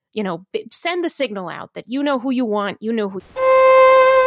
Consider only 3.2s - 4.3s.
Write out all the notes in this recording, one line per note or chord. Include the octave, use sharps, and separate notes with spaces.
C5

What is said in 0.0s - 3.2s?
you know, send the signal out that you know who you want, you know who